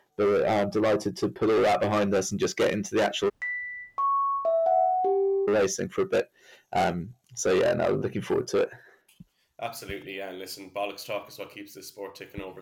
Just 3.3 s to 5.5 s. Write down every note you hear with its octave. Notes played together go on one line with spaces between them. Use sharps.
B6
C#6
E5
F#5
G4